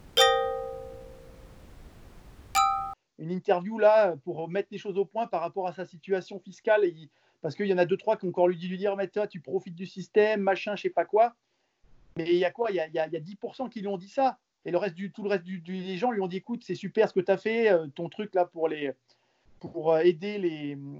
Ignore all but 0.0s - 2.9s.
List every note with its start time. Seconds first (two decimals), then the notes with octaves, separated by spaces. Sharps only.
0.17 A#4 C5 G5 D#6 A#6
2.55 G5 D#6 E6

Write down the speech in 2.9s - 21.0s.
une, interview là pour mettre les choses au point par rapport à sa situation fiscale. Et, parce qu'il y en a deux, trois qui ont encore lui dit lui dire, mais toi, tu profites du système, machin, je sais pas quoi. Mais il y a quoi? Il y a, il y a, 10% qui lui ont dit ça. Et le reste du, tout le reste du, du, des gens lui ont dit, écoute, c'est super ce que tu as fait, euh, ton truc là pour les pour euh, aider les,